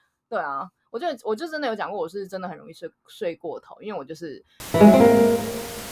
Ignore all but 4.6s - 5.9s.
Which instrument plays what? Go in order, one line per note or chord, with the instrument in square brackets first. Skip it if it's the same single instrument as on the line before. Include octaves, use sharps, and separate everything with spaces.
[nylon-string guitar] E3
G#3
F#3
C4
A#3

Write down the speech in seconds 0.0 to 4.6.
对啊，我就我就真的有讲过，我是真的很容易睡睡过头，因为我就是